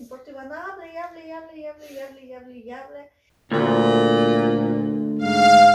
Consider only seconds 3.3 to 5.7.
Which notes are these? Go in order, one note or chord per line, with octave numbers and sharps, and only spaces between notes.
D2 A#2
G#2 F5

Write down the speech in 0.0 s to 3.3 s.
importa y van hable y hable y hable y hable y hable y hable y hable.